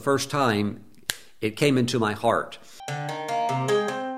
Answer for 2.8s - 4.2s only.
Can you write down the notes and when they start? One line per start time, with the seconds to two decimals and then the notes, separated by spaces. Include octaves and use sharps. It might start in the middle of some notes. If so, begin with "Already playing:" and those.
Already playing: G5
2.88 D3
3.09 D#3
3.28 A#3
3.49 C3
3.68 G#3 G5
3.88 C4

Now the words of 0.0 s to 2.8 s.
first time, it came into my heart.